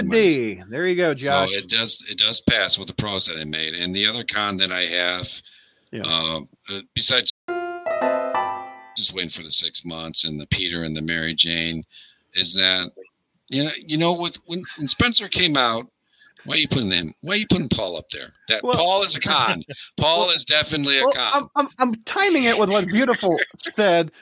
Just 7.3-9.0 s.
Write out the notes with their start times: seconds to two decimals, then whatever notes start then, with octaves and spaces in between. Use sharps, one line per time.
7.48 F4
7.86 D#5 E5
8.01 C4 B4 D#5 E5 A5
8.34 G5 A5 B5 D6